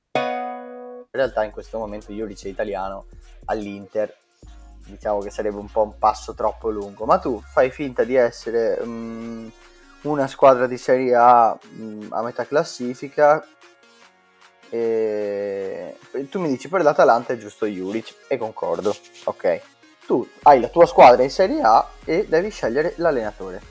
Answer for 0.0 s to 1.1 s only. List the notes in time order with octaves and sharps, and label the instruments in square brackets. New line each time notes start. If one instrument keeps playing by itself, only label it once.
[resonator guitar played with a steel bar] B3 B4 C#5 D#5 F5 F#5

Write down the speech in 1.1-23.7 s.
realtà, in questo momento Juric è italiano all'Inter, diciamo che sarebbe un po' un passo troppo lungo, ma tu fai finta di essere um, una squadra di Serie A um, a metà classifica e tu mi dici per l'Atalanta è giusto Juric e concordo, ok tu hai la tua squadra in Serie A e devi scegliere l'allenatore.